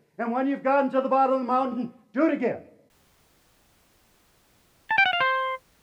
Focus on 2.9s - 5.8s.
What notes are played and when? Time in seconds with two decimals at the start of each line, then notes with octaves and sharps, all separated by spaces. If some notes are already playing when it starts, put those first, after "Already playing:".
4.91 A5
4.98 G5
5.06 F#5
5.13 F5
5.21 C5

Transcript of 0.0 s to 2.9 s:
And when you've gotten to the bottom of the mountain, do it again